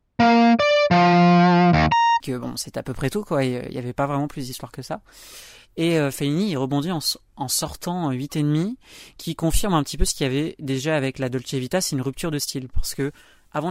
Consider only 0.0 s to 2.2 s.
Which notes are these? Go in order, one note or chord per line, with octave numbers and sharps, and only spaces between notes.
A#3
D5
F3
D#2
A#5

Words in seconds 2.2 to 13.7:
que bon c'est à peu près tout quoi il y avait pas vraiment plus d'histoire que ça et euh, Fellini il rebondit en, en sortant 8,5 qui confirme un petit peu ce qu'il y avait déjà avec la Dolce Vita c'est une rupture de style parce que avant